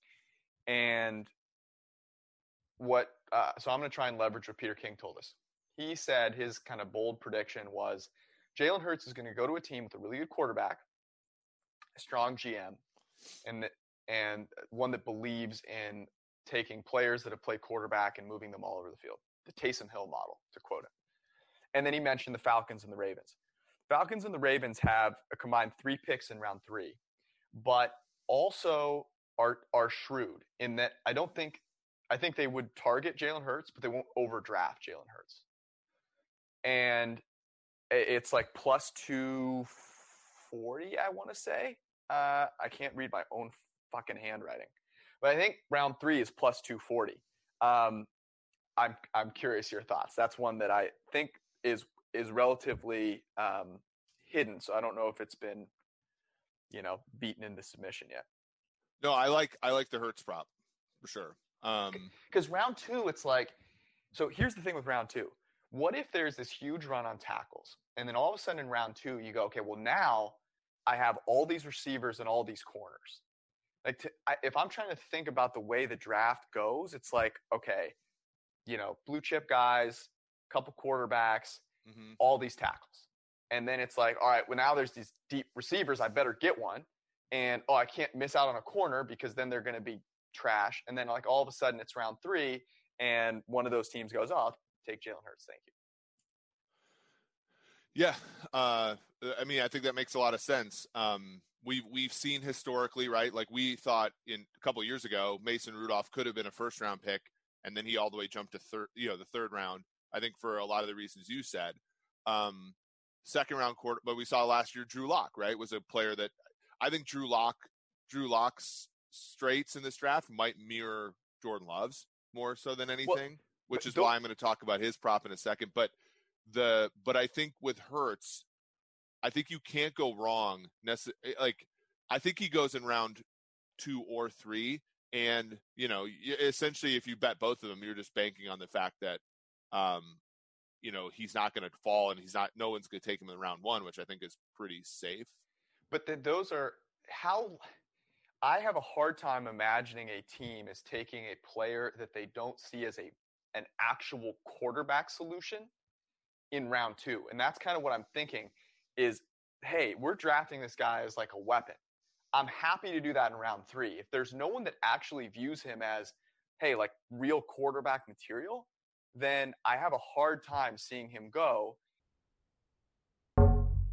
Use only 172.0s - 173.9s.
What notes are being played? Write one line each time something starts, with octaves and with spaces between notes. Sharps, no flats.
F#1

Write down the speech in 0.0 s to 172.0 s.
And what? Uh, so I'm going to try and leverage what Peter King told us. He said his kind of bold prediction was Jalen Hurts is going to go to a team with a really good quarterback, a strong GM, and and one that believes in taking players that have played quarterback and moving them all over the field. The Taysom Hill model, to quote him. And then he mentioned the Falcons and the Ravens. Falcons and the Ravens have a combined three picks in round three, but also are are shrewd in that I don't think I think they would target Jalen Hurts, but they won't overdraft Jalen Hurts. And it's like plus two forty, I want to say. Uh, I can't read my own fucking handwriting. But I think round three is plus 240. Um, I'm I'm curious your thoughts. That's one that I think is is relatively um, hidden. So I don't know if it's been, you know, beaten into submission yet. No i like i like the Hurts prop for sure um Because round two, it's like, so here's the thing with round two. What if there's this huge run on tackles, and then all of a sudden in round two, you go, okay, well now I have all these receivers and all these corners. Like, to, I, if I'm trying to think about the way the draft goes, it's like, okay, you know, blue chip guys, couple quarterbacks, mhm. all these tackles. And then it's like, all right, well, now there's these deep receivers. I better get one. And oh, I can't miss out on a corner because then they're going to be trash. And then, like, all of a sudden it's round three, and one of those teams goes, oh, take Jalen Hurts. Thank you. Yeah, uh, I mean, I think that makes a lot of sense. Um, we've we've seen historically, right? Like we thought in a couple years ago, Mason Rudolph could have been a first round pick, and then he all the way jumped to third, you know, the third round. I think for a lot of the reasons you said. Um, second round quarter, but we saw last year Drew Lock, right, was a player that I think Drew Lock, Drew Lock's straights in this draft might mirror Jordan Love's more so than anything, which is why I'm going to talk about his prop in a second. But the but I think with Hurts, I think you can't go wrong. Necess- like I think he goes in round two or three, and you know, essentially, if you bet both of them, you're just banking on the fact that, um, you know, he's not going to fall, and he's not. No one's going to take him in round one, which I think is pretty safe. But those are how I have a hard time imagining a team is taking a player that they don't see as a an actual quarterback solution in round two. And that's kind of what I'm thinking is, hey, we're drafting this guy as like a weapon. I'm happy to do that in round three. If there's no one that actually views him as, hey, like real quarterback material, then I have a hard time seeing him go